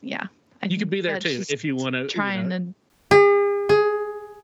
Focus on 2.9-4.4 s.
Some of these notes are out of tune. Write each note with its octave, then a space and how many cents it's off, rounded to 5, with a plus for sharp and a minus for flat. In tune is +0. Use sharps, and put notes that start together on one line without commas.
G#4 -45
G#4 +10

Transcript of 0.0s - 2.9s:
yeah, I You think could be there too if you want to trying to.